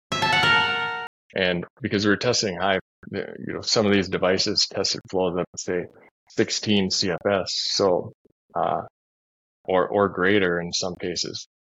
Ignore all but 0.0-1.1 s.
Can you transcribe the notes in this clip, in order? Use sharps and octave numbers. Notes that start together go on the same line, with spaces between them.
E5
A5
F#5
A#4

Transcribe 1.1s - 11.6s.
And because we were testing high, you know, some of these devices tested flows up to say 16 CFS, so uh, or or greater in some cases.